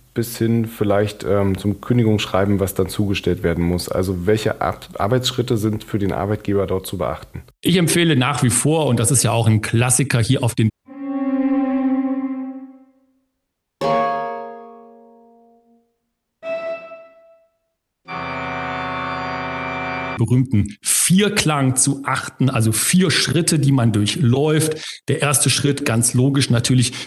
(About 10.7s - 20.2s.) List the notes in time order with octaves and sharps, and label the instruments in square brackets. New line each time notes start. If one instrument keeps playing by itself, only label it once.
[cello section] C4 C#4
[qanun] A#3 G#4 C#5
[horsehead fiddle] E5
[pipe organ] E2 C3 F#3 D6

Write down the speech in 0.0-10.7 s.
bis hin vielleicht ähm, zum Kündigungsschreiben, was dann zugestellt werden muss. Also welche Arbeitsschritte sind für den Arbeitgeber dort zu beachten? Ich empfehle nach wie vor, und das ist ja auch ein Klassiker, hier auf den